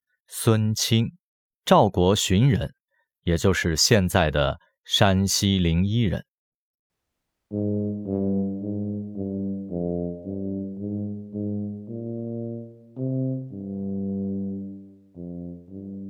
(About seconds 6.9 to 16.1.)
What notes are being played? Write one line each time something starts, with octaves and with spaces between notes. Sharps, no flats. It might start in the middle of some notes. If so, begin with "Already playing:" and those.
G#2
G2
G#2
G2
F2
G2
G#2
G#2
A#2
C3
G2
F2
G2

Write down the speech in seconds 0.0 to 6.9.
孙卿，赵国荀人，也就是现在的山西临沂人。